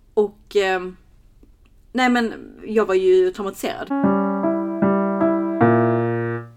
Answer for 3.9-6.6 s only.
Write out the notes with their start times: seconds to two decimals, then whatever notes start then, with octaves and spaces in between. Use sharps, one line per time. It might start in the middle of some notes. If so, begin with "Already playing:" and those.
Already playing: C#4
4.03 G3
4.43 E4
4.82 G3
5.21 E4
5.61 A#2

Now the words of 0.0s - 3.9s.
Och ehm, nej men jag var ju traumatiserad.